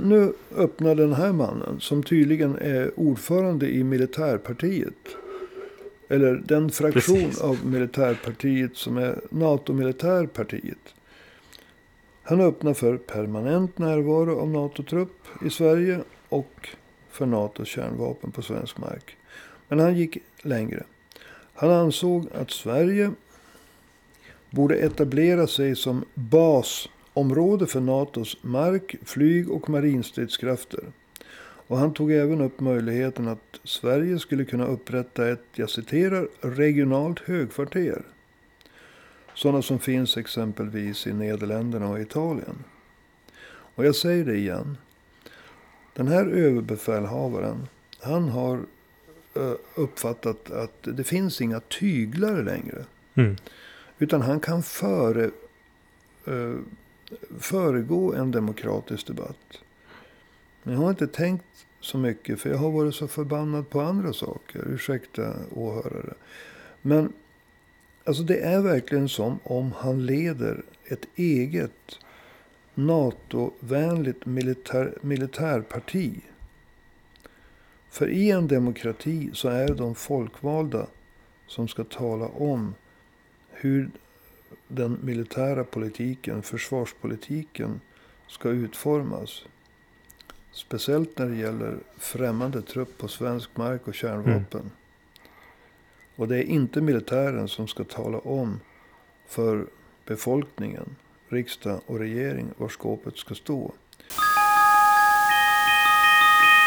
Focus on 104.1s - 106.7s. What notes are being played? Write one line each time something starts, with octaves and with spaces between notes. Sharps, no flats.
D#6 G#6
G#5
D#6 G#6
G#5
D#6 G#6
D#6
A#6 D#7 G7
D#6
A#6 D#7 G7
D#6
A#6 D#7 G7
D#6
A#6 D#7 G7